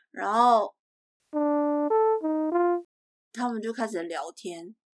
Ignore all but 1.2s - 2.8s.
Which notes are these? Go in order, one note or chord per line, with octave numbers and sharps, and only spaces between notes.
D4
A4
D#4
F4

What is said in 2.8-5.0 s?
他们就开始聊天，